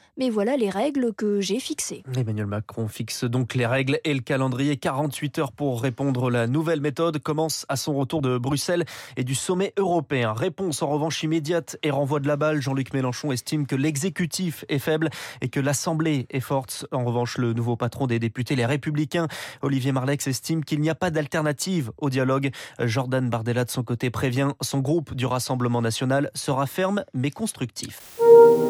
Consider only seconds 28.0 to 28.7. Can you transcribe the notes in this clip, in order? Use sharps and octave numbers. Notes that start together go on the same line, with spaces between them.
E2 C3 D#3 A#4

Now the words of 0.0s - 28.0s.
mais voilà les règles que j'ai fixées. Emmanuel Macron fixe donc les règles et le calendrier 48 heures pour répondre. La nouvelle méthode commence à son retour de Bruxelles et du sommet européen. Réponse en revanche immédiate et renvoi de la balle. Jean-Luc Mélenchon estime que l'exécutif est faible et que l'Assemblée est forte. En revanche, le nouveau patron des députés, les Républicains, Olivier Marlex, estime qu'il n'y a pas d'alternative au dialogue. Jordan Bardella, de son côté, prévient son groupe du Rassemblement national sera ferme mais constructif.